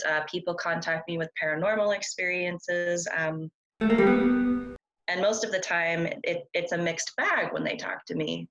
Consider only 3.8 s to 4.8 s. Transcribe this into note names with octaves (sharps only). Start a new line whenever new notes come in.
A3
A#3
G3
B3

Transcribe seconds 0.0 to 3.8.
Uh, people contact me with paranormal experiences, um,